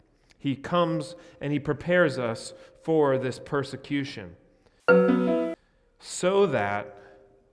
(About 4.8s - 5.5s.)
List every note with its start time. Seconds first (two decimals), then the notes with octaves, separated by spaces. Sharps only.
4.88 F#3 B4
5.08 B3
5.27 E4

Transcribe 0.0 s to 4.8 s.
He comes and he prepares us for this persecution